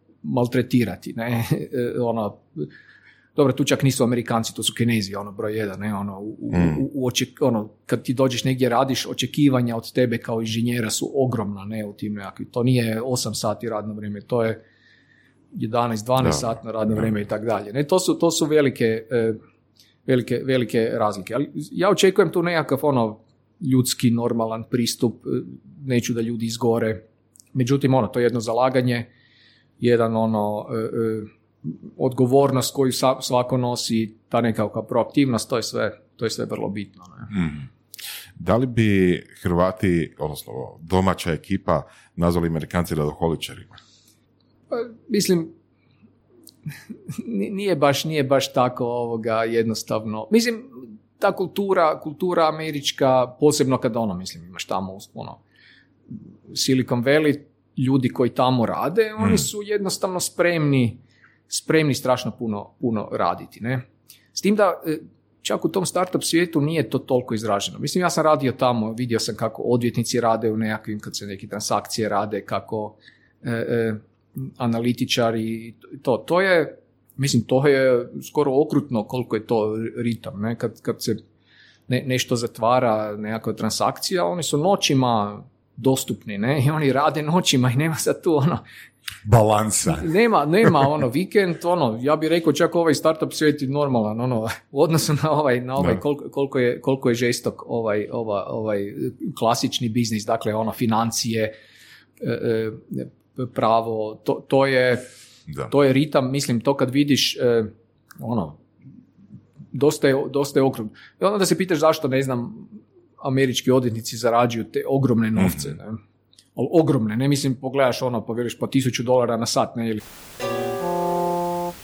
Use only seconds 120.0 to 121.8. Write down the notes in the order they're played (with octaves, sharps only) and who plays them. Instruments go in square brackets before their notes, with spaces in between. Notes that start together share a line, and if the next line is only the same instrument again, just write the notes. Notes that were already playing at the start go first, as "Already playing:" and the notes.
[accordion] A#2 [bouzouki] B3 G4 C#5
[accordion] F3